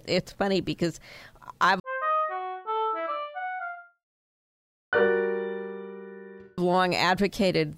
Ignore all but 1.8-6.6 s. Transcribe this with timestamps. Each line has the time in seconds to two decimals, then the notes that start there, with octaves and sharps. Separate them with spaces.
1.86 C5
2.01 D#5
2.30 F#4
2.67 A4
2.95 E4
3.08 D5
3.35 F#5
3.60 F5
4.93 G3 F#4 A#4 D5 F#6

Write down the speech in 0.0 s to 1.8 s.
it's funny because I've